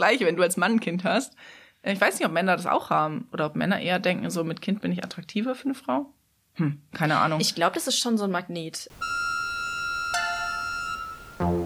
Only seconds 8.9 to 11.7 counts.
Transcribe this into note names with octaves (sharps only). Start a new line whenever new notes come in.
E6 F6
F5 A5 F#6
F2 F3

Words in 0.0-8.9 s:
Gleiche, wenn du als Mann ein Kind hast ich weiß nicht, ob Männer das auch haben oder ob Männer eher denken, so mit Kind bin ich attraktiver für eine Frau. Hm, keine Ahnung. Ich glaube, das ist schon so ein Magnet.